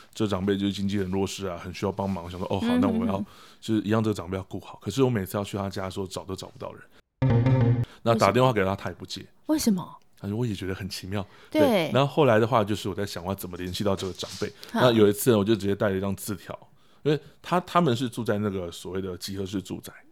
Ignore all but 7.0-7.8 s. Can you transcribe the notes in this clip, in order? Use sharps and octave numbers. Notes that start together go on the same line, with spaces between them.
C3
A#2
C3
A#2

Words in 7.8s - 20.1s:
那打电话给他，他也不接。为什么？他说我也觉得很奇妙。对。对，然后后来的话，就是我在想，我要怎么联系到这个长辈。Uh. 那有一次呢，我就直接带了一张字条，因为他他们是住在那个所谓的集合式住宅。